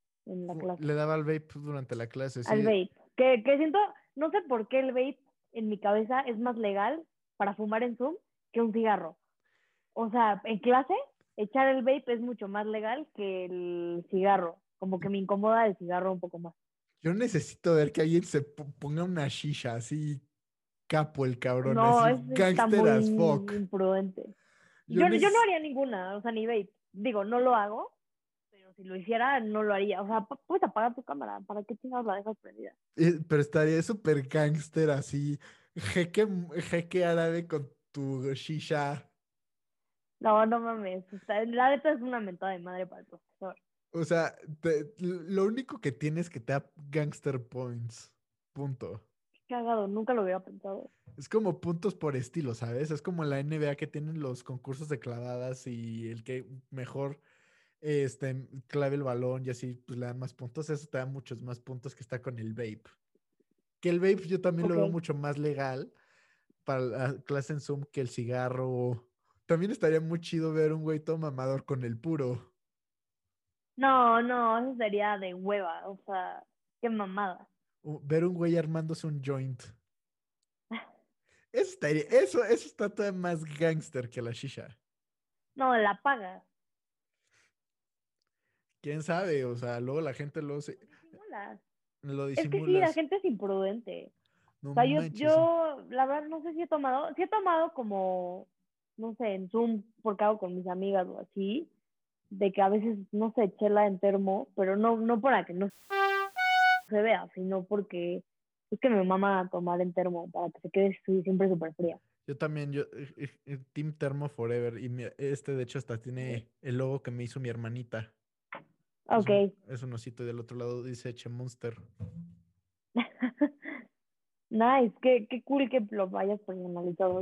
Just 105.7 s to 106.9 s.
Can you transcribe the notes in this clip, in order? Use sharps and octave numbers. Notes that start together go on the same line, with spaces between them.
G4
F#5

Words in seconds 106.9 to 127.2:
se vea, sino porque es que me mama tomar en termo, para que se quede siempre súper fría. Yo también, yo, eh, eh, eh, Team Thermo Forever. Y este, de hecho, hasta tiene el logo que me hizo mi hermanita. Es Ok. un, es un osito y del otro lado dice Che Monster. Nice, qué, qué cool que lo hayas personalizado.